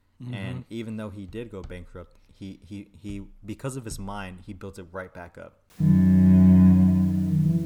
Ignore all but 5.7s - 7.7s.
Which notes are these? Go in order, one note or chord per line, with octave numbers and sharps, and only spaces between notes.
F#2 D#3
E3